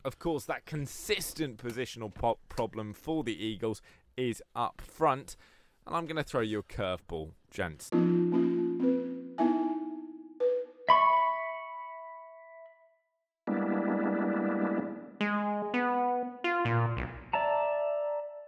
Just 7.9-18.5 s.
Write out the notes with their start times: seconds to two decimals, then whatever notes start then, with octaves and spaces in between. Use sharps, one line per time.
7.92 F3 B3 C#4 D#4 F4
8.32 A#3 C#4 F4
8.80 C4 B4
9.38 B3 D#4 E4 E5 G#5
10.40 B4
10.89 E5 B5 C#6
13.47 G3 G#3 A#3 B3 D4 E4
15.21 G#3
15.74 B3
16.44 F4
16.65 A#2
16.97 B1
17.33 D5 E5 A5 A#5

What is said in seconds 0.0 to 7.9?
Of course, that consistent positional pop problem for the Eagles is up front. And I'm going to throw you a curveball, gents.